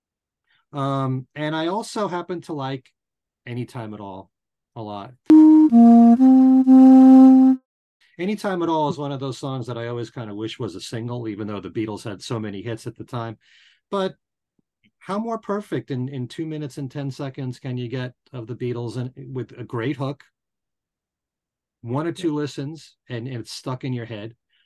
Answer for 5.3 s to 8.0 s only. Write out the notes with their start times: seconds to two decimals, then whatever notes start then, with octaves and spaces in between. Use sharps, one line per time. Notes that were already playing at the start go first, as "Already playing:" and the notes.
Already playing: D#4
5.71 A#3
6.18 C4
6.66 C4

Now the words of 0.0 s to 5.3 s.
Um, and I also happen to like Anytime at All a lot.